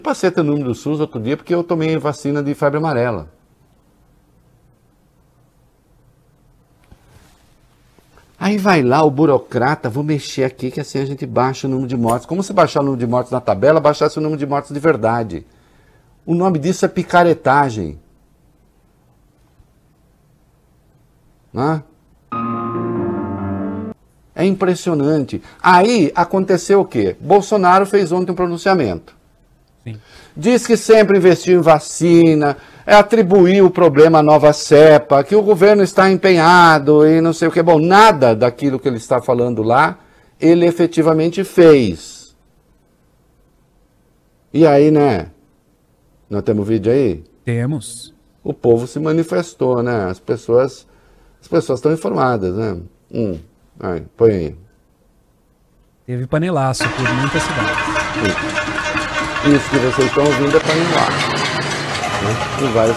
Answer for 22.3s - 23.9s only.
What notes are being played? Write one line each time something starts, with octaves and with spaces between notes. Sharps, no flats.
A#2 D#6
A#2
F3
G2
G2
G2
A3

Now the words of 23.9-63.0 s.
É impressionante. Aí aconteceu o quê? Bolsonaro fez ontem um pronunciamento. Sim. Diz que sempre investiu em vacina, é, atribuiu o problema à nova cepa, que o governo está empenhado e não sei o que. Bom, nada daquilo que ele está falando lá, ele efetivamente fez. E aí, né? Nós temos vídeo aí? Temos. o povo se manifestou, né? As pessoas, as pessoas estão informadas, né? Hum, aí, põe aí. Teve panelaço por muitas cidades. Isso que vocês estão ouvindo é Panelá, né? em várias